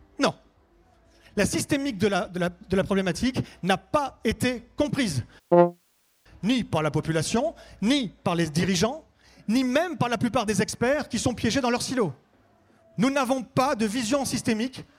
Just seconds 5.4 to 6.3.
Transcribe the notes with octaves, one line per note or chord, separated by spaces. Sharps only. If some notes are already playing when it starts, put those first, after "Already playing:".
F3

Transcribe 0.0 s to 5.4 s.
non. La systémique de la, problématique n'a pas été comprise,